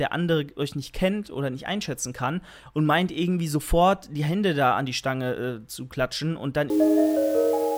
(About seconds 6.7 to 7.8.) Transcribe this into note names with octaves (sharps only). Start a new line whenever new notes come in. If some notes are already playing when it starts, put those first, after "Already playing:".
Already playing: D#4 G#4 C5
D#5
E5
C#5
A#4
G#5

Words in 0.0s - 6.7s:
der andere euch nicht kennt oder nicht einschätzen kann und meint irgendwie sofort die Hände da an die Stange äh, zu klatschen und dann